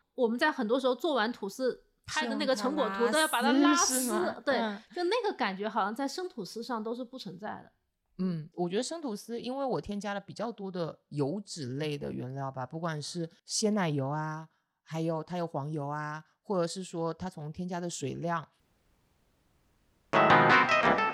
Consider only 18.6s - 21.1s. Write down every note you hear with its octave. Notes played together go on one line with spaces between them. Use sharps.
A2 D#3 F#3 G#3 E5
B2 D#3 F3 G#3 B3 C4
B3 C4 F#4 A#4 C5
D#5 E5
C#2 E3 G3 A#3
A4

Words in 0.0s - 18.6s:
我们在很多时候做完吐司拍的那个成果图，都要把它拉丝。对，就那个感觉，好像在生吐司上都是不存在的。嗯，我觉得生吐司，因为我添加了比较多的油脂类的原料吧，不管是鲜奶油啊，还有它有黄油啊，或者是说它从添加的水量。